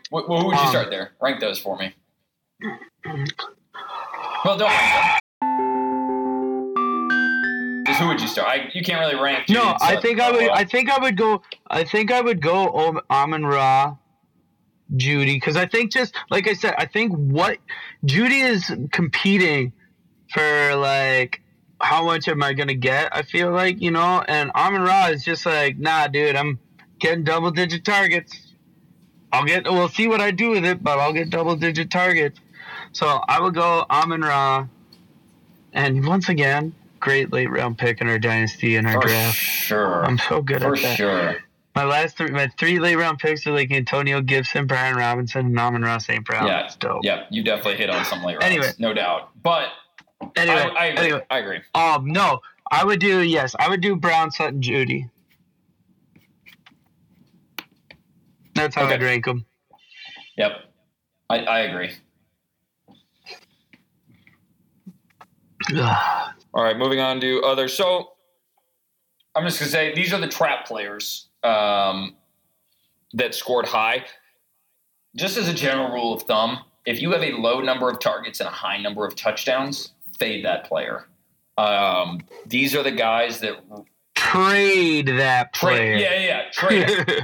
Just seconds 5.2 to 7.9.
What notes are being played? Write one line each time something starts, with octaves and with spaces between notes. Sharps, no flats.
C4 A5
G4
C4
C4
G4
C4
G4
G4
B3 D6
E4
B3 G6
B3
G4 A6
B3